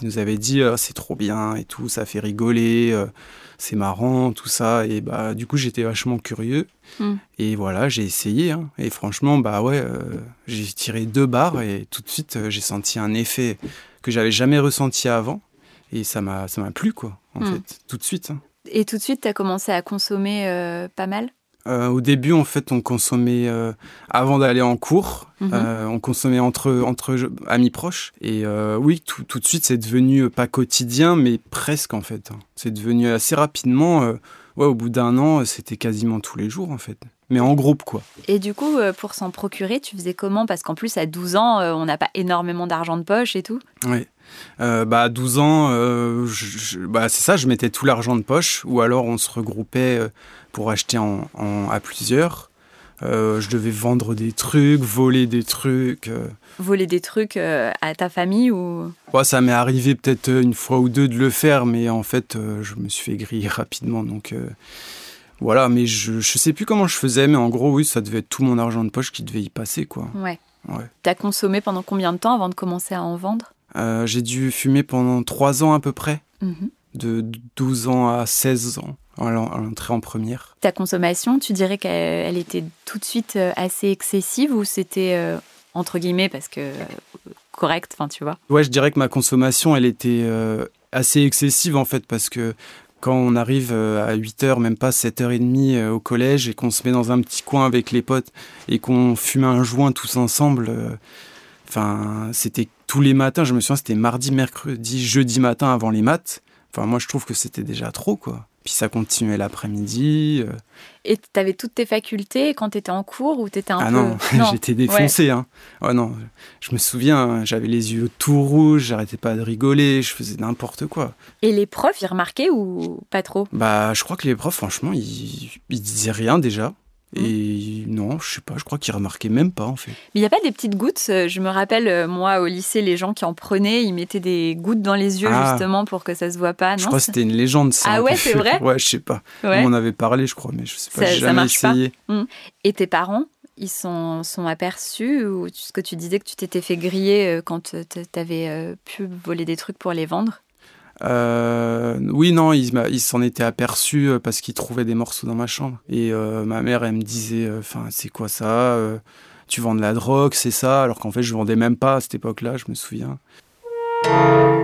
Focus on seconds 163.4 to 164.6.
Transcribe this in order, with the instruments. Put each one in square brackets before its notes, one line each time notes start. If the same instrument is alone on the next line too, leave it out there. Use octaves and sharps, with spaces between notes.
[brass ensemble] A#4
[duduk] C#3 [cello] E3 [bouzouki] A3